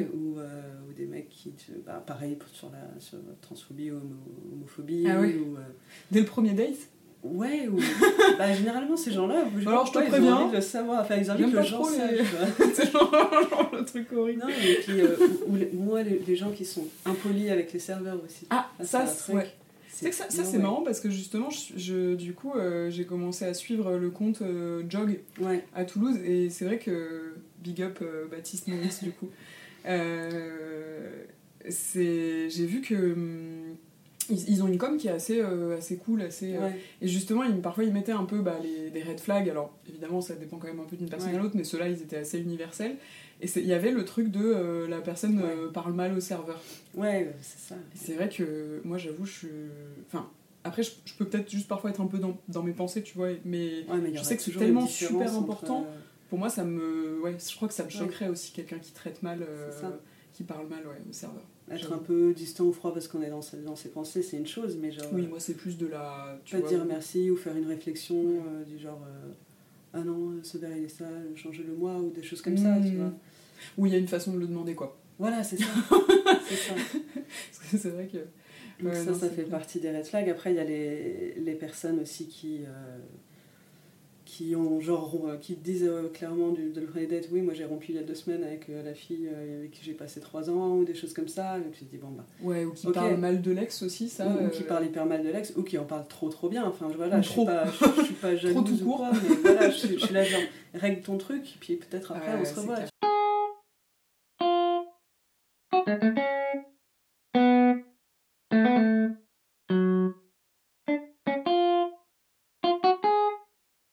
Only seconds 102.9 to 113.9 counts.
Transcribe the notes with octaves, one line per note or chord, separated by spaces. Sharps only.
G#4
F4
F#4
G#3
A3
C#4
B3
A3
B3
A3
F#3
D4
C#4
F4
F4
F#4
G#4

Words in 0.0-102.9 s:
ouais, ou, euh, ou des mecs qui. te- Bah, pareil sur la sur la transphobie ou homo- homophobie. Ah ouais. ou, euh, Dès le premier date? Ouais, ou. bah, généralement, ces gens-là. Alors, je te pourquoi, Ils préviens. ont envie de le savoir. Enfin, ils ont envie que gens les- sachent, vois. C'est genre, le truc horrible. Non, et puis, euh, ou- moi, les, les gens qui sont impolis avec les serveurs aussi. Ah, Ça, ça, c'est c'est truc. ouais. C'est que ça, ça, c'est ouais. marrant parce que justement, je, je- du coup, euh, j'ai commencé à suivre le compte euh, Jog Ouais, à Toulouse et c'est vrai que big up Baptiste Maurice du coup. C'est, j'ai vu que hum, ils, ils ont une com qui est assez, euh, assez cool, assez. euh, ouais. et justement, ils, parfois ils mettaient un peu bah, les, des red flags. Alors évidemment, ça dépend quand même un peu d'une personne Ouais. à l'autre, mais ceux-là, ils étaient assez universels. Et il y avait le truc de euh, la personne parle mal au serveur. Ouais, c'est ça. C'est vrai que moi, j'avoue, je suis. Enfin, après, je, je peux peut-être juste parfois être un peu dans, dans mes pensées, tu vois, mais Je sais que c'est tellement super important. pour moi, ça me. Ouais, je crois que ça me choquerait aussi quelqu'un qui traite mal, qui parle mal ouais, au serveur. Être un peu distant ou froid parce qu'on est dans ses, dans ses pensées, c'est une chose, mais genre. Oui, euh, moi, c'est plus de la. Tu pas vois, dire merci ou faire une réflexion Ouais. euh, du genre. euh, ah non, ce verre il est sale, changez-le moi, ou des choses comme ça, tu Mm. vois. Où il y a une façon de le demander, quoi. Voilà, c'est ça. c'est ça. Parce que c'est vrai que. Donc Ouais, ça, non, ça fait clair. partie des red flags. Après, il y a les, les personnes aussi qui, euh, qui ont genre euh, qui disent euh, clairement du, de le premier date, oui, moi j'ai rompu il y a deux semaines avec euh, la fille avec qui j'ai passé trois ans, ou des choses comme ça. Et tu te dis, bon bah. Ouais, ou qui Ok. parle mal de l'ex aussi, ça. ou, ou qui parle hyper mal de l'ex, ou qui en parle trop trop bien. Enfin, voilà, je suis trop. pas, je, suis pas jalouse tout ou court. quoi, mais voilà, je, suis- je suis là genre, règle ton truc, puis peut-être après ouais, on se revoit, clair.